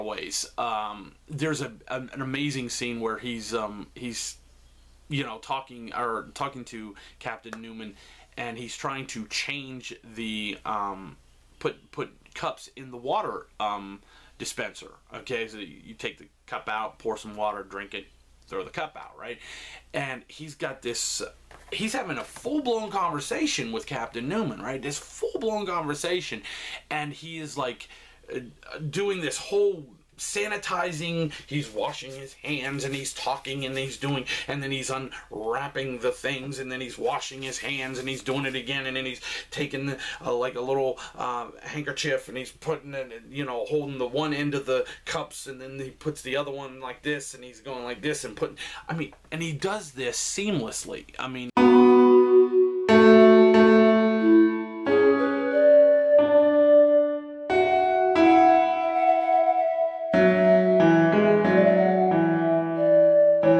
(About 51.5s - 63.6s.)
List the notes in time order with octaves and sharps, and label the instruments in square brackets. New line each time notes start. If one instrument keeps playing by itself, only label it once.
[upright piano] B3 [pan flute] F#4
[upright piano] A3 [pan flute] F#4
[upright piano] A3
[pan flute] E4
[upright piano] C#4 [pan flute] G#4
[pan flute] B4
D5
[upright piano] D4
[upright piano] F#4 [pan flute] E5
[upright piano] E4 [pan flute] F#5
[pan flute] E5
F#5
E5
F#5
E5
F#5
E5
[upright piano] F#3 [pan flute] E5
[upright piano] E3
G#3
[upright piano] F#3 [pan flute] E5
[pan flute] D5
E5
F#5
[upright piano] E3 [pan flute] E5
[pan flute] D5
[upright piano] E3 [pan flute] C#5